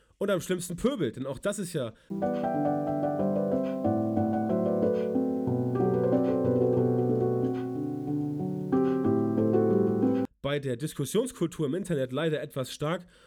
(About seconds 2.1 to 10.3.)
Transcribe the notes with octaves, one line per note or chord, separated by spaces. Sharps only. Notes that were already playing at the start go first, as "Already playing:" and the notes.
Already playing: E3 G3
B3 D5 F#5
E5 G5
D3
D5 F#5
D3 E5 G5
D5 F#5
G3 C5 E5
B4 D5
C4 C5 E5
A2 D5 F#5
A2 D5 F#5
D5 F#5
F#3 C5 E5
B4 D5
A3 B4 D5
C4
B2
G4
F#3 A4
B4
C5
C4 B4 D5
A4 C5
B2 G4 B4
B4
F#4 A4
G4
B2 F#4 A4
F#4
A3
F#4
C4
D3
D3
F#3
C4 G4
A2 G4
A2 A4 C5
F#4 A4
G3 G4
G4
C4 G4 B4